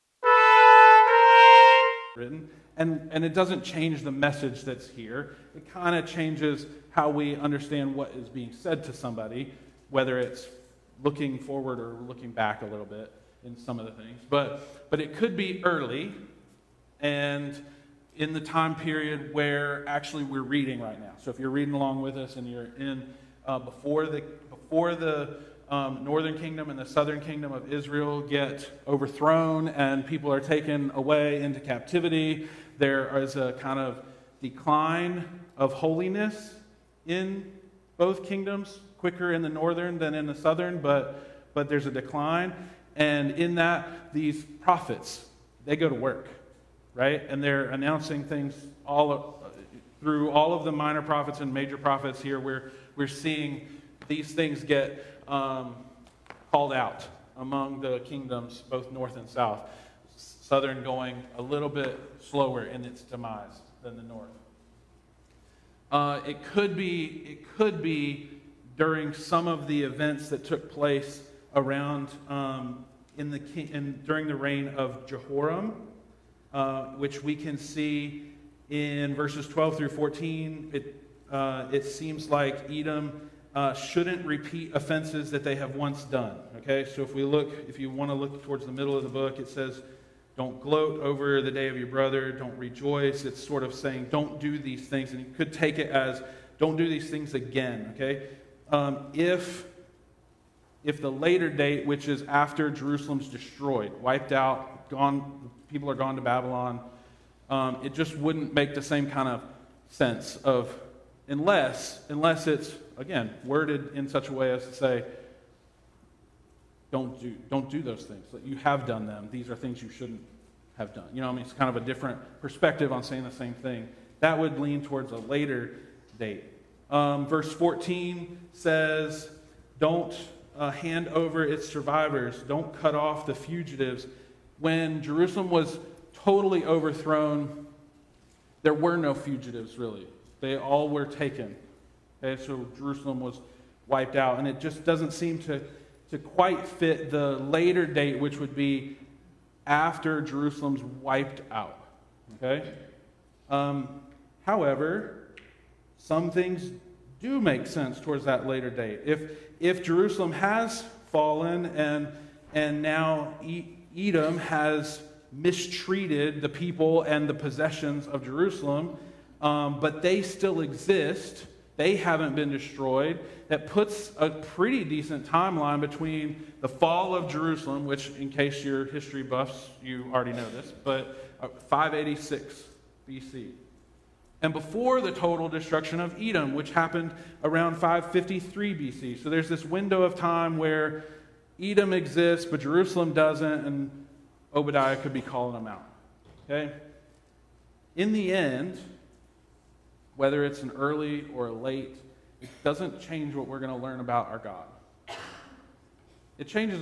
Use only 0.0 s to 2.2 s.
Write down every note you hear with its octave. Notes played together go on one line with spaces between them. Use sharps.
A4 B4
A#4 C5